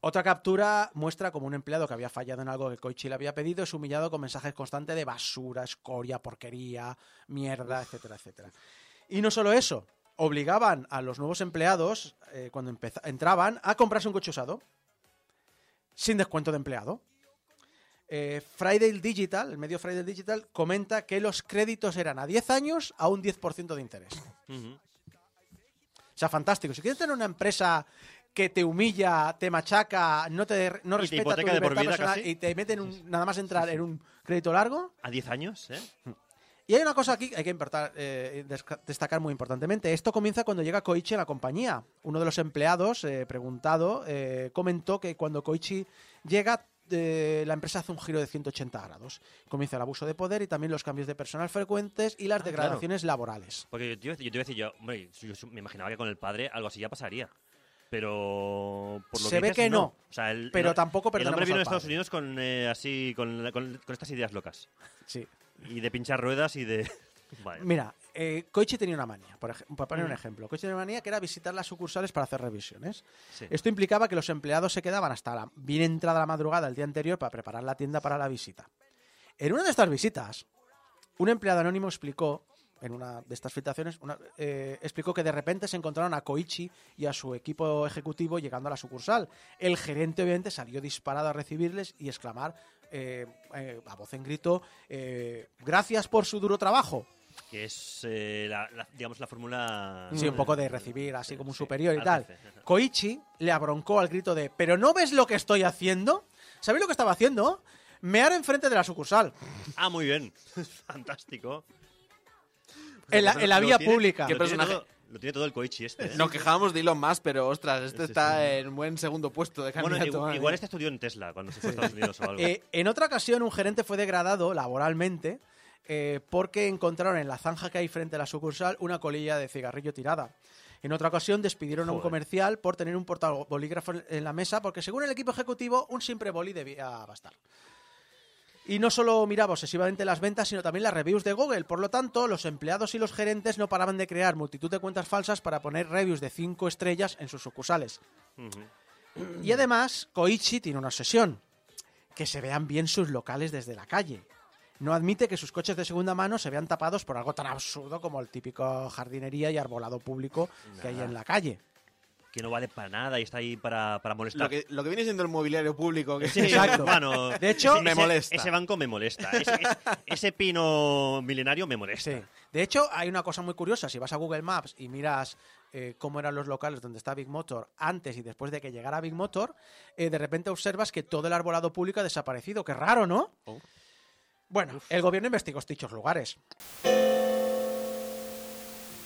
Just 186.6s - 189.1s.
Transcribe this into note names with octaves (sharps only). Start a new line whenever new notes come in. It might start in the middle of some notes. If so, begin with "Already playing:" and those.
F3 A3 C4 F#4 B4 D5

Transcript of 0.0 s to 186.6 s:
Otra captura muestra como un empleado que había fallado en algo que Koichi le había pedido es humillado con mensajes constantes de basura, escoria, porquería, mierda, etcétera, etcétera. Y no solo eso, obligaban a los nuevos empleados, eh, cuando entraban, a comprarse un coche usado, sin descuento de empleado. Eh, Friday Digital, el medio Friday Digital, comenta que los créditos eran a 10 años a un 10% de interés. O sea, fantástico. Si quieres tener una empresa que te humilla, te machaca, no te no Y te respeta tu de por vida personal casi. y te meten un- nada más entrar en un crédito largo. ¿A 10 años? ¿eh? Y hay una cosa aquí que hay que importar- eh, destacar muy importantemente. Esto comienza cuando llega Koichi a la compañía. Uno de los empleados, eh, preguntado, eh, comentó que cuando Koichi llega, eh, la empresa hace un giro de 180 grados. Comienza el abuso de poder y también los cambios de personal frecuentes y las Ah, degradaciones laborales. Porque yo te, yo te iba a decir yo, hombre, yo me imaginaba que con el padre algo así ya pasaría. Pero por lo Se que ve dices, que no. O sea, el- Pero el- tampoco El hombre vino de Estados. Unidos con eh, así con, con, con estas ideas locas. Sí. Y de pinchar ruedas y de. Vale. Mira, eh, Koichi tenía una manía, por para Mm. poner un ejemplo. Koichi tenía una manía que era visitar las sucursales para hacer revisiones. Sí. Esto implicaba que los empleados se quedaban hasta la, bien entrada la madrugada el día anterior para preparar la tienda para la visita. En una de estas visitas, un empleado anónimo explicó, en una de estas filtraciones, una- eh, explicó que de repente se encontraron a Koichi y a su equipo ejecutivo llegando a la sucursal. El gerente, obviamente, salió disparado a recibirles y exclamar eh, eh, a voz en grito: eh, Gracias por su duro trabajo. Que es, eh, la, la- digamos, la fórmula. Sí, un poco de recibir así como un superior y al tal. Koichi le abroncó al grito de ¿Pero no ves lo que estoy haciendo? ¿Sabéis lo que estaba haciendo? Mear enfrente de la sucursal. Ah, muy bien. Fantástico. En la, en la vía tiene- pública. ¿Qué Lo tiene, personaje? todo, lo tiene todo el Koichi este. ¿eh? Nos quejábamos de Elon Musk, pero ostras, este Sí, está sí. en buen segundo puesto de Bueno, candidato. igual, madre igual este estudió en Tesla cuando se fue a Estados Unidos o algo. Eh, en otra ocasión, un gerente fue degradado laboralmente eh, porque encontraron en la zanja que hay frente a la sucursal una colilla de cigarrillo tirada. En otra ocasión despidieron a un comercial por tener un portabolígrafo en- en la mesa porque según el equipo ejecutivo un simple boli debía bastar. Y no solo miraba obsesivamente las ventas, sino también las reviews de Google. Por lo tanto, los empleados y los gerentes no paraban de crear multitud de cuentas falsas para poner reviews de 5 estrellas en sus sucursales. Y además, Koichi tiene una obsesión, que se vean bien sus locales desde la calle. No admite que sus coches de segunda mano se vean tapados por algo tan absurdo como el típico jardinería y arbolado público que hay en la calle. Que no vale para nada y está ahí para, para molestar. Lo que, lo que viene siendo el mobiliario público. Que Sí, Exacto. bueno, De hecho, ese- me molesta. Ese banco me molesta. Ese, ese- ese pino milenario me molesta. Sí. De hecho, hay una cosa muy curiosa. Si vas a Google Maps y miras eh, cómo eran los locales donde está Big Motor antes y después de que llegara Big Motor, eh, de repente observas que todo el arbolado público ha desaparecido. Qué raro, ¿no? Bueno, el gobierno investigó dichos lugares